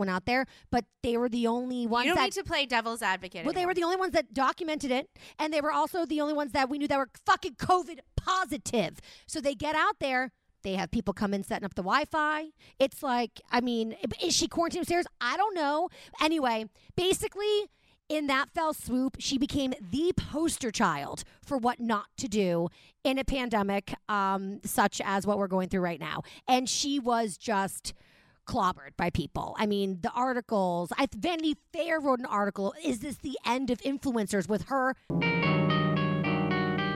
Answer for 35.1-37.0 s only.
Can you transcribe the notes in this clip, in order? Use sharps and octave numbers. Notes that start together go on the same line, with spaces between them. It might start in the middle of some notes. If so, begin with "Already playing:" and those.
Already playing: F2 C#3 E3
A#4
G2 D#3 F#3 C#5
D#5
C#5
G2 D#3 F#3 G4
F#4
G4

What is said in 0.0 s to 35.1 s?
went- out there, but they were the only ones You don't that need to play devil's advocate. well, they were the only ones that documented it, and they were also the only ones that we knew that were fucking COVID positive. So they get out there. They have people come in setting up the Wi-Fi. It's like, I mean, is she quarantined upstairs? I don't know. Anyway, basically, in that fell swoop, she became the poster child for what not to do in a pandemic, um, such as what we're going through right now. And she was just clobbered by people. I mean, the articles. I Vanity Fair wrote an article. Is this the end of influencers with her